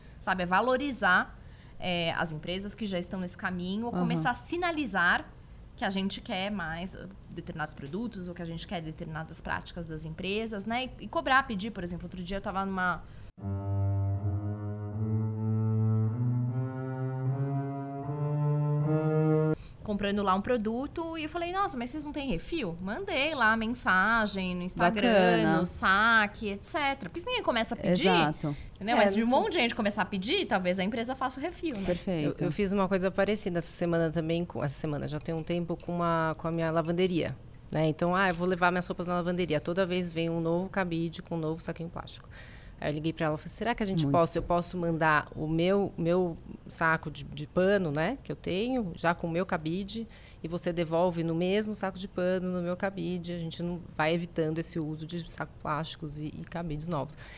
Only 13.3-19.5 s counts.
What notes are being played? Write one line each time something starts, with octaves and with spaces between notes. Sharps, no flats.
G2
G#2
A2
A2
B2
C3
C#3
D3
D#3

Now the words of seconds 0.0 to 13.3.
Sabe? É valorizar é, as empresas que já estão nesse caminho ou uhum. começar a sinalizar que a gente quer mais uh, determinados produtos ou que a gente quer determinadas práticas das empresas, né? E, e cobrar, pedir, por exemplo, outro dia eu estava numa